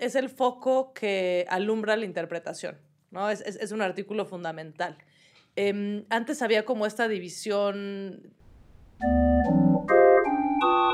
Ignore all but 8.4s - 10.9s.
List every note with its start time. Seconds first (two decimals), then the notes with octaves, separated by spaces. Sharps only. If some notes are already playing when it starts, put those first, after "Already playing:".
9.02 D2 B3 D5
9.46 E3 F#3 G3 C4 D4
9.89 F4 G4 G#4 C5 D#5 F5
10.25 C#4 D4 G5
10.61 F4 B4 G5 A5 C#6 D#6